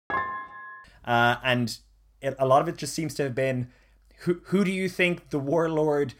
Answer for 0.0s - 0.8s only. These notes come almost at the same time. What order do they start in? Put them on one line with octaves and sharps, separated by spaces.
G#6 C6 A6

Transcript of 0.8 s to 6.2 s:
uh, and it, a lot of it just seems to have been who who do you think the warlord?